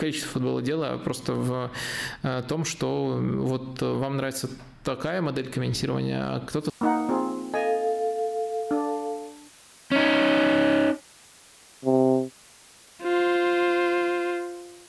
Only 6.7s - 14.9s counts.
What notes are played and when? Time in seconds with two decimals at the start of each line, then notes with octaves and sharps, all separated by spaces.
6.81 A#3 D#4 F#5
7.09 C4 F4 G#4
7.54 A4 D#5 F5 G#5
8.71 D4
9.92 C#4 D#4
11.85 C3
13.03 F4 C5